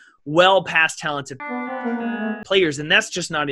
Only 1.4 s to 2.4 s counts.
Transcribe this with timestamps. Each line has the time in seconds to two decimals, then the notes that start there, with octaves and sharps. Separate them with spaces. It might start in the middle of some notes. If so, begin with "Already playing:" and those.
Already playing: D4
1.49 B3
1.66 B3 C4
1.84 A#3
2.00 G#3 A#3
2.18 A3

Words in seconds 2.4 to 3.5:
players. And that's just not